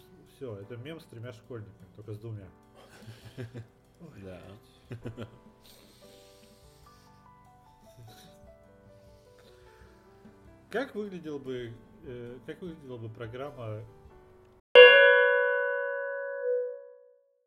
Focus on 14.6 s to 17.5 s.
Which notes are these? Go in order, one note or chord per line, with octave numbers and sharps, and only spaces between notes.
B4 C#5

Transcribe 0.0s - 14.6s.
все, это мем с тремя школьниками, только с двумя. Да. Как выглядел бы, э, как выглядела бы программа